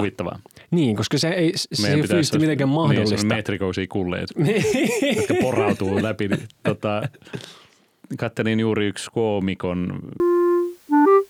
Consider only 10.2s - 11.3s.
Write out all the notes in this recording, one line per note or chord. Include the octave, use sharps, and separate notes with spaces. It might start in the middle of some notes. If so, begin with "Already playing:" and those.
Already playing: F4
D4
G4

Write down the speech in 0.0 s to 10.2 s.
huvittavaa. Niin, koska se ei, se ei fyysisesti mitenkään niin, mahdollista. Niin, metrikoisia kulleet, jotka porautuu läpi. Tota, kattelin juuri yksi koomikon,